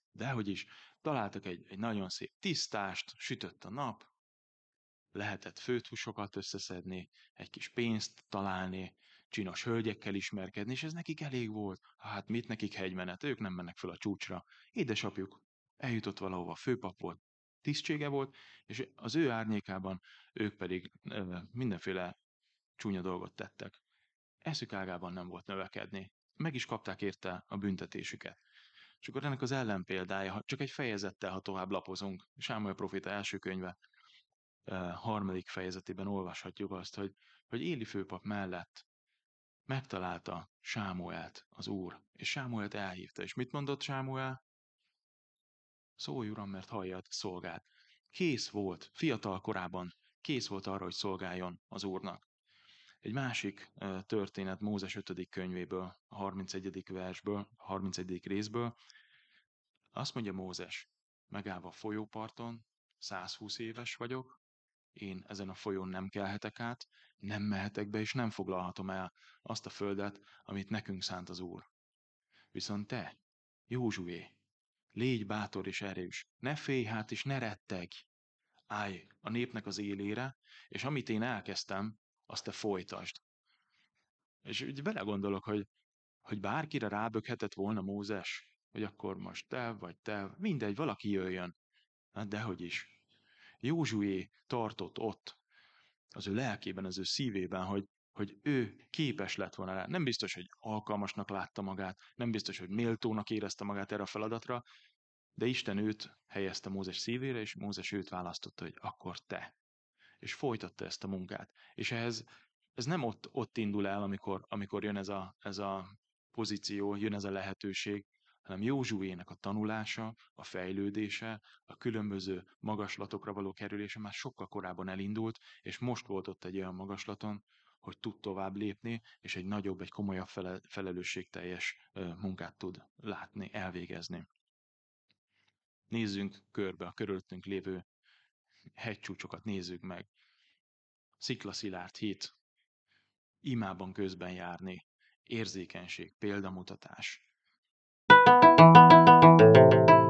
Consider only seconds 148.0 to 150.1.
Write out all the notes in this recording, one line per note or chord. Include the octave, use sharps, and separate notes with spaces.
B4
B3
E4
E3
B3
E4
B3
E3
A2
C3
C3
E4